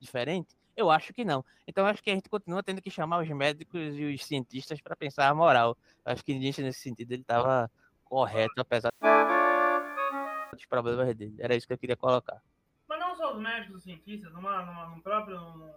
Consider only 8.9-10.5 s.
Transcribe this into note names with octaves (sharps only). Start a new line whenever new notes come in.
A3 D4 E4 G#5 D6
D4 F4 C#5 D6
C#5 D#6
C#4
D#5